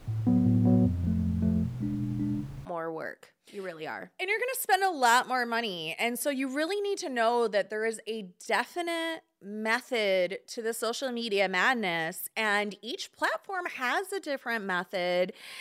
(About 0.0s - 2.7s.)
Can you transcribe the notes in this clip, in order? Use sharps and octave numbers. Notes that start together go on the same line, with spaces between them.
A2
F#3 B3
A2
F#3 B3
F2
F3 A3
F2
F3 A3
B2
G#3 D4
B2
G#3 D4
C#3